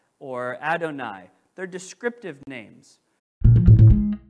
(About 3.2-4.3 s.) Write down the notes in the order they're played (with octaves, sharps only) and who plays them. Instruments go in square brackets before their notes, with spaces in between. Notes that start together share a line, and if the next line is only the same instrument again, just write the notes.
[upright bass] A#2
F3
A2
A2
G#3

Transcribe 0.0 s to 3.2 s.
or Adonai. They're descriptive names.